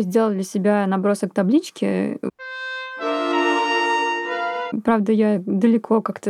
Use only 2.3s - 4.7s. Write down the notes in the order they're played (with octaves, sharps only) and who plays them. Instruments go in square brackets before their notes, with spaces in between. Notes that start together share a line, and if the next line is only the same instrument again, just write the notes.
[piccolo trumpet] C5
[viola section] D4 F4 A#4 [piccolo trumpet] E5
[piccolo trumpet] A#5
[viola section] B4 F5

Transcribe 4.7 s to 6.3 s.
Правда, я далеко как-то